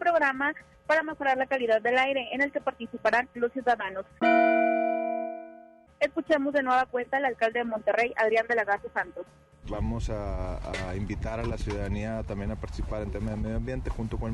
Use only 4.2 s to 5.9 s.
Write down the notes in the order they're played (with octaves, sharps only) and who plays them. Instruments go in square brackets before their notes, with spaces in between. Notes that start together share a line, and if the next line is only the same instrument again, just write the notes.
[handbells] A#3 E4 E5 F5 F#6 D7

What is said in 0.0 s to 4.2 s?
programa para mejorar la calidad del aire en el que participarán los ciudadanos.